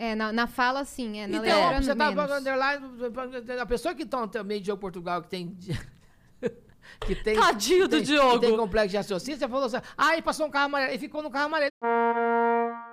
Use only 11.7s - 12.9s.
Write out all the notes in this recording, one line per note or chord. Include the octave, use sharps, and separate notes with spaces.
A#3
A#3